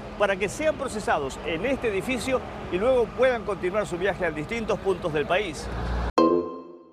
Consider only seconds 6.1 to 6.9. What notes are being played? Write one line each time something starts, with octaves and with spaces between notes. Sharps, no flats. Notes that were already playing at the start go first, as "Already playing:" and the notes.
E2 C5
F2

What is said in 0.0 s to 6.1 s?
para que sean procesados en este edificio y luego puedan continuar su viaje a distintos puntos del país.